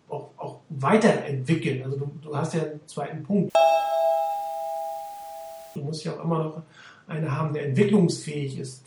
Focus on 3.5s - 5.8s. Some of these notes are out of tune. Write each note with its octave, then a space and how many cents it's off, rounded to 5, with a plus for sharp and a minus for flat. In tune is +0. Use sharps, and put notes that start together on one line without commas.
E5 +0 G#5 -40